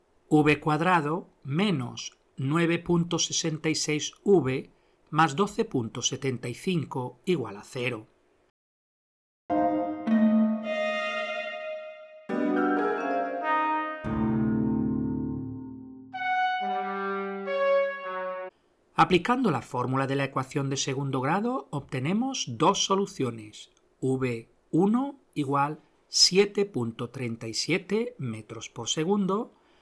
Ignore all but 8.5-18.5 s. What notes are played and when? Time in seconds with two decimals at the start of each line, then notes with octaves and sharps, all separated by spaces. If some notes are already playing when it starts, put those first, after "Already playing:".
9.50 D#4 C5 F5
10.07 A3 D#5
10.65 D#5 F5
12.29 G3 B3 D4 F#4 D#5
12.43 D4 F#5
12.56 E6 F6 G6
12.77 G#4 A#4 E5
12.98 C#4 C5 F5
13.11 D5
13.43 D#4
14.04 D2 A2 C3
16.13 F#5
16.62 G3
17.47 C#5
18.04 F#3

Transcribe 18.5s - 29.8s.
Aplicando la fórmula de la ecuación de segundo grado, obtenemos dos soluciones. v1 igual 7.37 metros por segundo